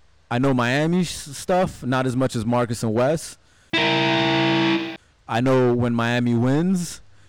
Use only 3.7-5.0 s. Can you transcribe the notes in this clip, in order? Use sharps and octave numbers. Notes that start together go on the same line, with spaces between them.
E4 A#4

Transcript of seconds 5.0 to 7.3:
I know when Miami wins,